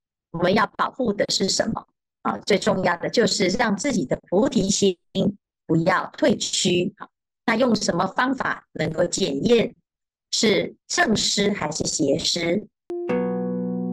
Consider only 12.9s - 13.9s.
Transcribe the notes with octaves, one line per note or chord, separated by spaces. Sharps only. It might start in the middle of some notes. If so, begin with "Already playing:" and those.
Already playing: F4
B2 F#3 B3